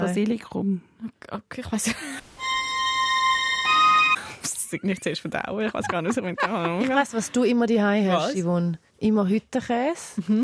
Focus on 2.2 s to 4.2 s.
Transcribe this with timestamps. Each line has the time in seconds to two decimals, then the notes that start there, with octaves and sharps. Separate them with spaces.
2.40 C6 A#6
3.66 D#6